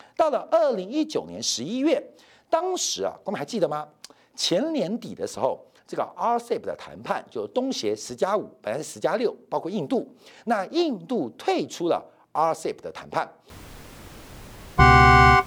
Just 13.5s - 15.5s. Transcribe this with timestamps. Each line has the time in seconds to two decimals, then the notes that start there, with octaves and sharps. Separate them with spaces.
14.79 C#2 B2 G4 F#5 C6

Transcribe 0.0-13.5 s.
到了二零一九年十一月，当时啊，我们还记得吗？前年底的时候，这个 RCEP 的谈判就是东协十加五，本来是十加六，包括印度，那印度退出了 RCEP 的谈判。